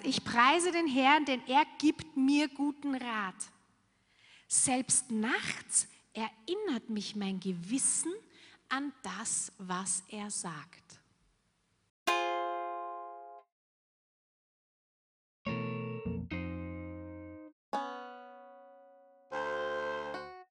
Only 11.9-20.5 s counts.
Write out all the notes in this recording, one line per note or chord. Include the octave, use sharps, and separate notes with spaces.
F4 G#4 C5
B2 E3 A3 A4 A#4 C#5
B1 F2 A#3
F2 D#4 C5
B3 C#4
D2 C5
F#4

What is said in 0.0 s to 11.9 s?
Ich preise den Herrn, denn er gibt mir guten Rat. Selbst nachts erinnert mich mein Gewissen an das, was er sagt.